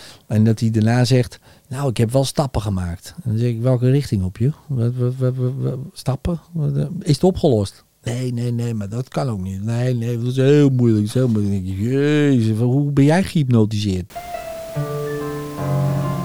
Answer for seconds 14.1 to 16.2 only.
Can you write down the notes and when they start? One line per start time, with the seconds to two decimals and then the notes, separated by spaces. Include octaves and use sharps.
14.15 F5
14.34 E5
14.75 D3
15.06 A6
15.20 C4
15.58 F#1
15.88 A#1
16.04 F4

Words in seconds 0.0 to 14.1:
En dat hij daarna zegt, nou, ik heb wel stappen gemaakt. En dan zeg ik, welke richting op je? Wat, wat, stappen? Eh, Is het opgelost? Nee, nee, nee, maar dat kan ook niet. Nee, nee, dat is heel moeilijk. Heel moeilijk. Jezus, hoe ben jij gehypnotiseerd?